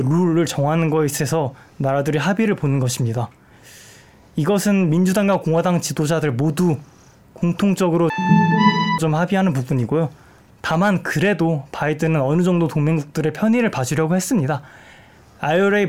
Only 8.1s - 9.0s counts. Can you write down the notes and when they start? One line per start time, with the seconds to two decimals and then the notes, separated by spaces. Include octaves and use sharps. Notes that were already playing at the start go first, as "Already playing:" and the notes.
Already playing: A5
8.18 F#3
8.29 E3 G#3
8.52 A3
8.58 E3 G#3 B5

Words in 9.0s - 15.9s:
좀 합의하는 부분이고요. 다만 그래도 바이든은 어느 정도 동맹국들의 편의를 봐주려고 했습니다. IRA